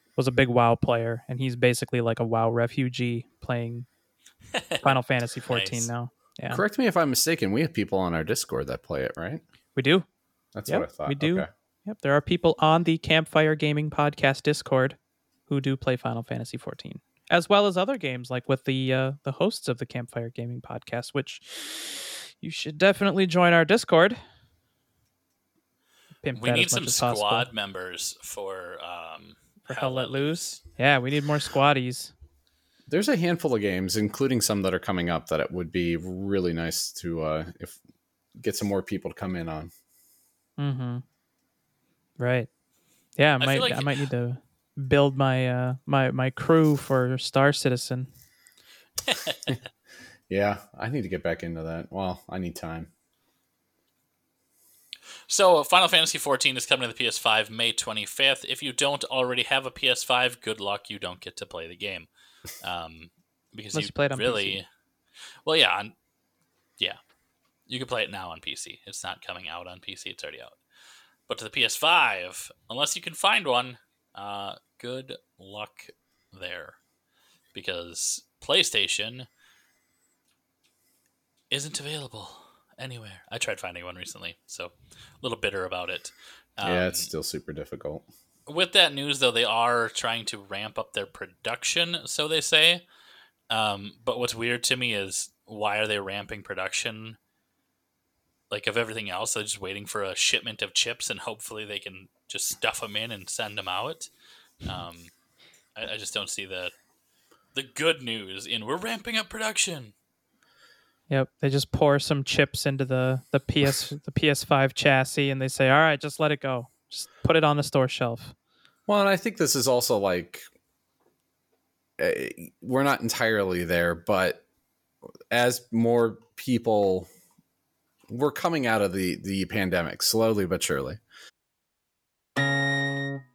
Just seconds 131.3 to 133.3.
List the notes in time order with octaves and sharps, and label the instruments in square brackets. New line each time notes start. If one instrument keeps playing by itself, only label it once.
[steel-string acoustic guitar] C#3 [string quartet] A#6